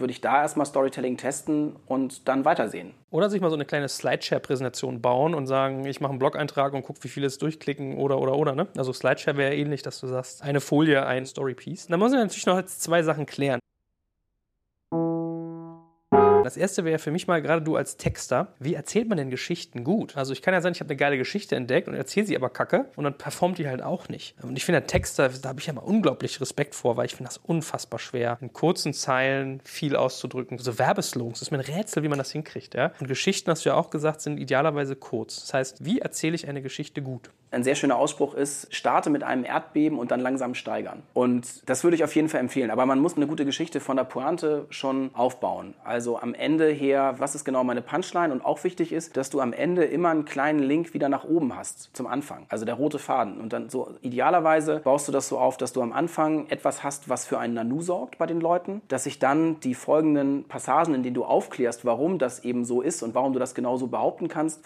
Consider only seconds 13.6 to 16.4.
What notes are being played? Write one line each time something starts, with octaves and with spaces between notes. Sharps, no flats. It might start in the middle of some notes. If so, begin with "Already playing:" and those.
E3
G2 G3 G#4 F5